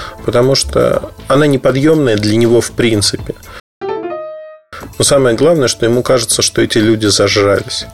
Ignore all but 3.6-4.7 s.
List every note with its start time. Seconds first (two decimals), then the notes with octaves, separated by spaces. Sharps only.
3.81 G4
3.89 A4
3.96 E4
4.03 F4
4.10 D#5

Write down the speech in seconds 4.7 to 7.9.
Но самое главное, что ему кажется, что эти люди зажрались.